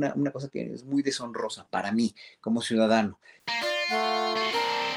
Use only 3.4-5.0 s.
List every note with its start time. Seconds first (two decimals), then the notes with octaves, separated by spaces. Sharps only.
3.48 A#3
3.62 F4 D5
3.89 A3 F#5
4.36 F4 F#4
4.53 C4 D4 A#4 A5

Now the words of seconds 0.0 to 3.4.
cosa que es muy deshonrosa para mí como ciudadano.